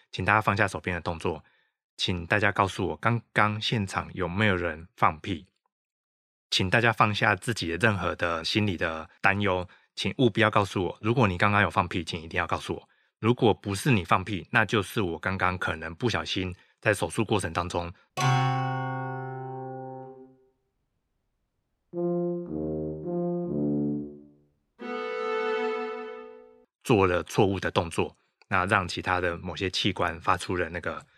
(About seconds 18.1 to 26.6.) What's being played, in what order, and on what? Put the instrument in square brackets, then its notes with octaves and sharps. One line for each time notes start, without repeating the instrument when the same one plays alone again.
[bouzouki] C3 F#4
[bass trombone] F3
D#2
F3
D2
[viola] B3 A4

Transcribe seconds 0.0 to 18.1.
请大家放下手边的动作，请大家告诉我，刚刚现场有没有人放屁？请大家放下自己的任何的心理的担忧，请务必要告诉我，如果你刚刚有放屁，请一定要告诉我。如果不是你放屁，那就是我刚刚可能不小心在手术过程当中